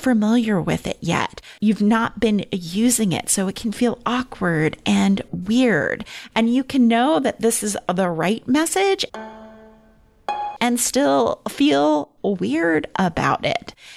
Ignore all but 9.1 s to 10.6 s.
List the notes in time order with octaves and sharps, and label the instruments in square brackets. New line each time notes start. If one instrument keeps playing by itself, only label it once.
[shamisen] A3
G#5